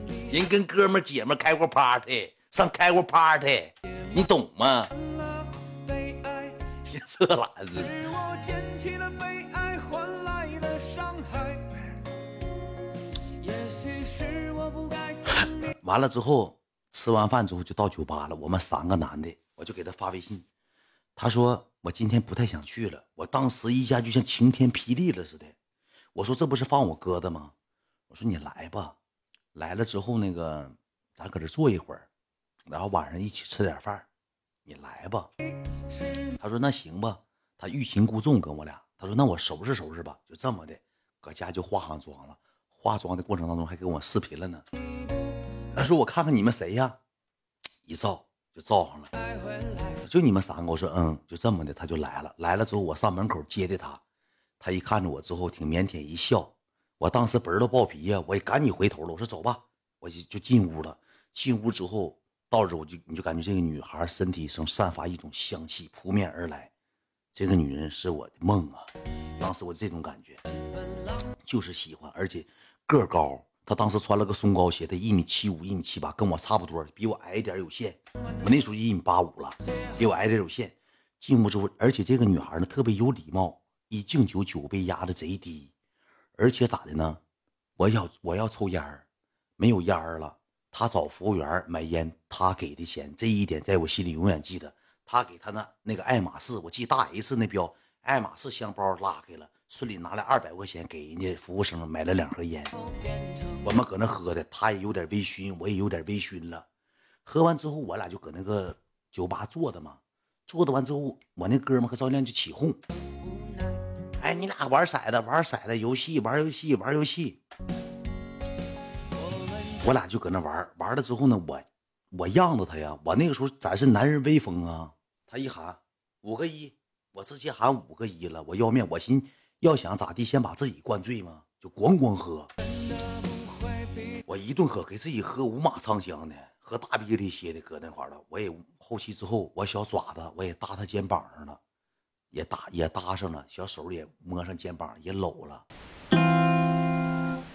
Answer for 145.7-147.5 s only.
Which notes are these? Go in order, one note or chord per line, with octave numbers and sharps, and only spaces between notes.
E3 C4 F4